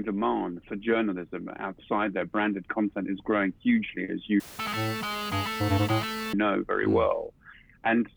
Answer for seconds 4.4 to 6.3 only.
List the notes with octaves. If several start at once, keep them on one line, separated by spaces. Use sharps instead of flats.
A3
G#3
A2 A3
G#3
G2 G#3
A3
G#2
G2
G#2
A2 G#3
A3